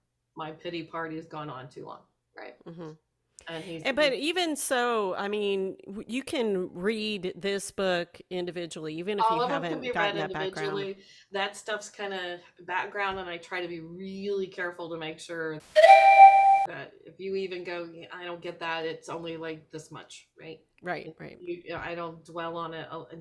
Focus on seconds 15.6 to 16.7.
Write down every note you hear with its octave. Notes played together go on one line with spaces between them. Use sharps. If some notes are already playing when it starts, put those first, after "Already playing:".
D#5
E5
G5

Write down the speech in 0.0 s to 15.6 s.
my pity party has gone on too long, right? hmm And he's And, but even so, I mean, you can read this book individually, even if all you of haven't can be gotten read that background. individually. That stuff's kind of background, and I try to be really careful to make sure